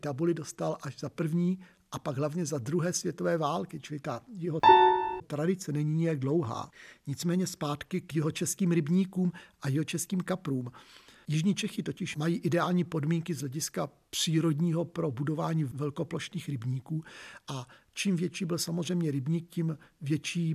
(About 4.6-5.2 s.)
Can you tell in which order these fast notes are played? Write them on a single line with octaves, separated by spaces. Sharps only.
A5 A#5 F#4